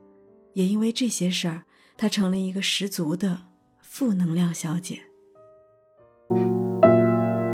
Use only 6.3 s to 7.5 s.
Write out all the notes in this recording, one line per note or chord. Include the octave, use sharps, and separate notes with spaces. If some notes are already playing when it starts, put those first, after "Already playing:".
Already playing: A#2 F#3
A#2 F#3 E5